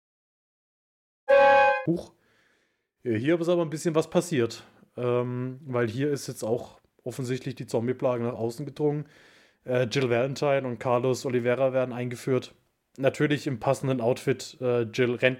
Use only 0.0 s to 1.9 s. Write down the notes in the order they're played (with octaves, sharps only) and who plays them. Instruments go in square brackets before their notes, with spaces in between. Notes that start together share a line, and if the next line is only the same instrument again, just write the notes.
[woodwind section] C5 G#5 [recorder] C#5